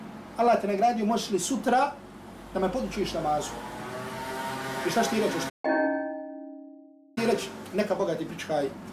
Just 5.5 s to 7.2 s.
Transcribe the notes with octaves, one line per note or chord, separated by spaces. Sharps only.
C#4 D#4 E4 D#5 G5